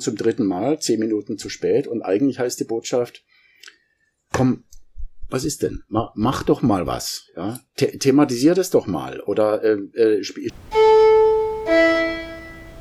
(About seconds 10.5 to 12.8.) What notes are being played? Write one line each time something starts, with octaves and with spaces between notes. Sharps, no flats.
A4
E4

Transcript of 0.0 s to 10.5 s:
zum dritten Mal, zehn Minuten zu spät und eigentlich heißt die Botschaft, komm, was ist denn? Mach, doch mal was, ja. The thematisier das doch mal oder äh, äh, spiel,